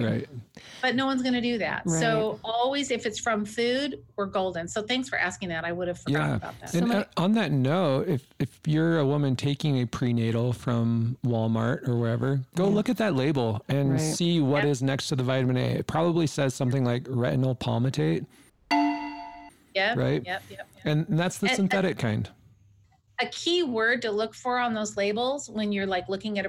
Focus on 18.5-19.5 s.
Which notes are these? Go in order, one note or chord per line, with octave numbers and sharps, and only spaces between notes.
D4 F5 A5